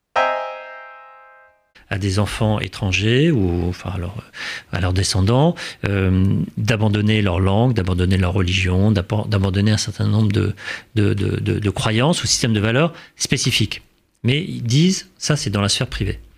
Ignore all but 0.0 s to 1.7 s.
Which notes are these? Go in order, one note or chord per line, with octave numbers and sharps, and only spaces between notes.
C5 D#5 E5 G5 G#5 A#5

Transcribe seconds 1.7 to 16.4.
à des enfants étrangers ou enfin, à, leurs descendants euh, d'abandonner leur langue, d'abandonner leur religion, d'abandonner un certain nombre de, croyances ou systèmes de valeurs spécifiques. Mais ils disent, ça c'est dans la sphère privée.